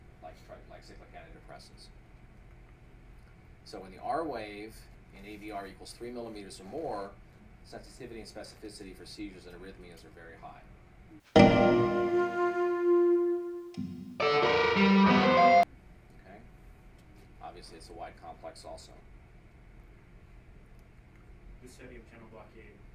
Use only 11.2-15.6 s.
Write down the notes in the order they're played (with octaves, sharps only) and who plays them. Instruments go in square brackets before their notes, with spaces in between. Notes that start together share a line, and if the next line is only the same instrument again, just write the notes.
[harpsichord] D#3 D4 [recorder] F4
[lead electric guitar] A4 D5
A#4 B4
G3
F2 B3
C5
F5